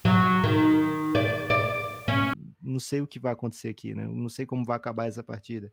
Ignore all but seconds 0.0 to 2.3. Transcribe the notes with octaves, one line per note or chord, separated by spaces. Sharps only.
F#3
D#3
D5
D5
C#4